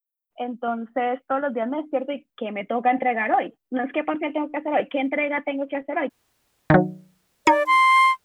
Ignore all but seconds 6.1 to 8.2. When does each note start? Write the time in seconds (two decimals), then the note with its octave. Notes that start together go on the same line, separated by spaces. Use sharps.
6.70 D#3 F#3
7.47 D#4 D5 G#6
7.67 C6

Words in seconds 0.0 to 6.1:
entonces todos los días me despierto y ¿qué me toca entregar hoy? No es qué tengo que hacer hoy, ¿qué entrega tengo que hacer hoy?